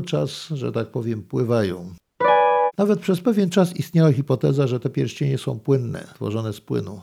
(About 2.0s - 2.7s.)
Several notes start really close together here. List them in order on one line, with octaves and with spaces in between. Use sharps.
B4 D5 G#5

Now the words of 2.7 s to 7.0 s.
Nawet przez pewien czas istniała hipoteza, że te pierścienie są płynne, tworzone z płynu.